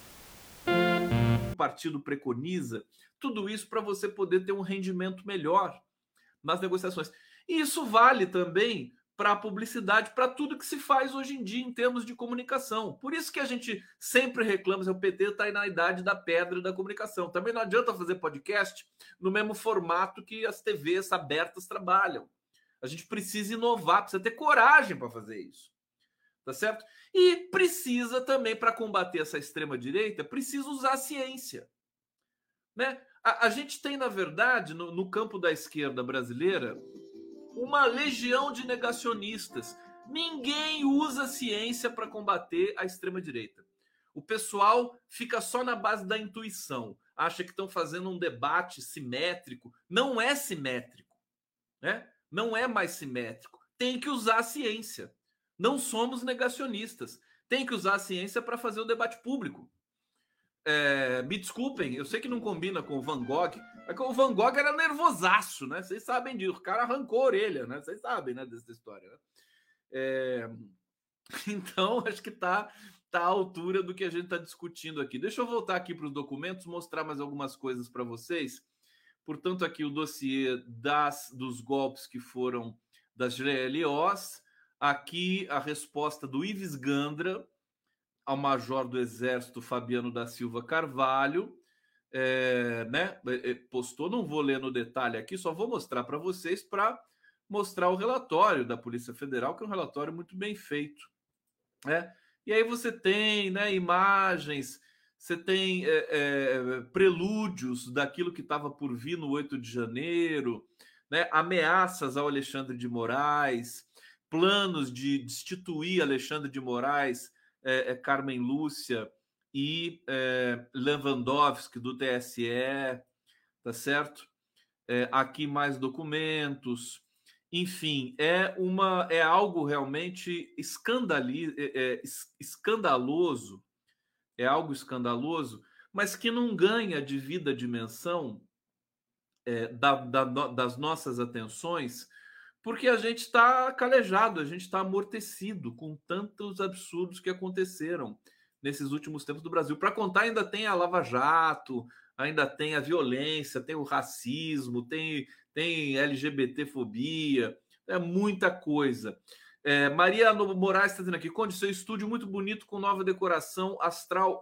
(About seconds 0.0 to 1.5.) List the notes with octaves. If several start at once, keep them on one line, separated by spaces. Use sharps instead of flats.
F3 A3 F4
C2 A#2 G3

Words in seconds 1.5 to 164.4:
partido preconiza, tudo isso para você poder ter um rendimento melhor nas negociações. E isso vale também para a publicidade, para tudo que se faz hoje em dia em termos de comunicação. Por isso que a gente sempre reclama o PT está aí na idade da pedra da comunicação. Também não adianta fazer podcast no mesmo formato que as TVs abertas trabalham. A gente precisa inovar, precisa ter coragem para fazer isso. Tá certo? E precisa também, para combater essa extrema-direita, precisa usar a ciência. Né? A, a gente tem, na verdade, no, no campo da esquerda brasileira, uma legião de negacionistas. Ninguém usa ciência para combater a extrema-direita. O pessoal fica só na base da intuição, acha que estão fazendo um debate simétrico. Não é simétrico, né? Não é mais simétrico. Tem que usar a ciência. Não somos negacionistas. Tem que usar a ciência para fazer o debate público. É, me desculpem, eu sei que não combina com Van Gogh, é que o Van Gogh era nervosaço, né? Vocês sabem disso. O cara arrancou a orelha, né? Vocês sabem, né, dessa história. Né? É, Então, acho que está tá à altura do que a gente está discutindo aqui. Deixa eu voltar aqui para os documentos, mostrar mais algumas coisas para vocês. Portanto, aqui o dossiê das, dos golpes que foram das GLOs. Aqui a resposta do Ives Gandra ao major do Exército Fabiano da Silva Carvalho. É, né, é, postou, não vou ler no detalhe aqui, só vou mostrar para vocês para mostrar o relatório da Polícia Federal, que é um relatório muito bem feito. Né? E aí você tem né, imagens, você tem é, é, prelúdios daquilo que estava por vir no 8 de janeiro, né, ameaças ao Alexandre de Moraes, planos de destituir Alexandre de Moraes, é, é Carmen Lúcia e é, Lewandowski do TSE, tá certo? É, aqui mais documentos, enfim, é uma é algo realmente escandali, é, é, escandaloso, é algo escandaloso, mas que não ganha de vida dimensão é, da, da, das nossas atenções, porque a gente está calejado, a gente está amortecido com tantos absurdos que aconteceram nesses últimos tempos do Brasil. Para contar, ainda tem a Lava Jato, ainda tem a violência, tem o racismo, tem tem LGBTfobia, é muita coisa. É, Maria Moraes está dizendo aqui, Conde, seu estúdio muito bonito, com nova decoração, astral